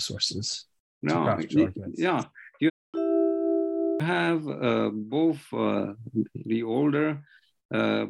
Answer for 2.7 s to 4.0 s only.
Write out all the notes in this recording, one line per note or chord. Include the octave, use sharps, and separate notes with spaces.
E4 G4 E5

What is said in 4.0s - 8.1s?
have uh, both uh, the older uh,